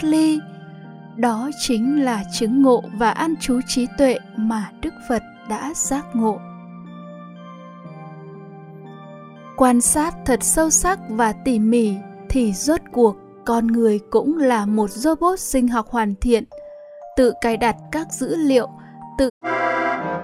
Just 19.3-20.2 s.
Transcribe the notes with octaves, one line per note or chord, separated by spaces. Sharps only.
B2 C4 E4 G4 F5
E2 D#3 F3 G3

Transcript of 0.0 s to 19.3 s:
ly. Đó chính là chứng ngộ và an trú trí tuệ mà đức phật đã giác ngộ quan sát thật sâu sắc và tỉ mỉ thì rốt cuộc con người cũng là một robot sinh học hoàn thiện. Tự cài đặt các dữ liệu, tự